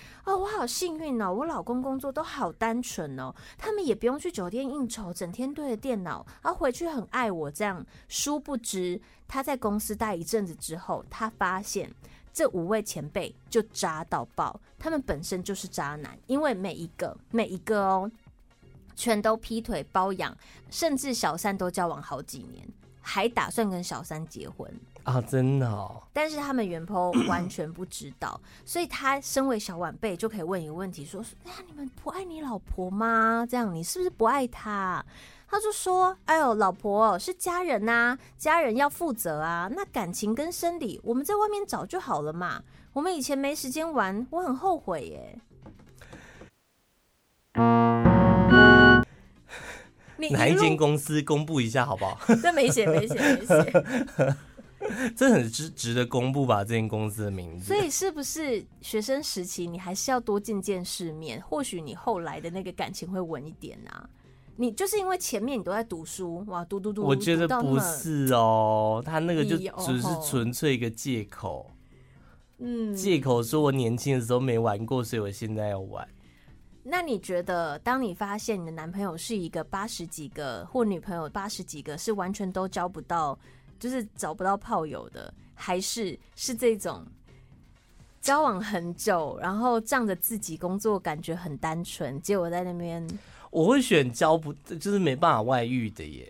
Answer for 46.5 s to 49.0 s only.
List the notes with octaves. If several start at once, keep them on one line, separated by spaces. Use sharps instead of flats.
A#2 A#3
C2 A2 F3 F#3
G#3 B3 F#4 F#6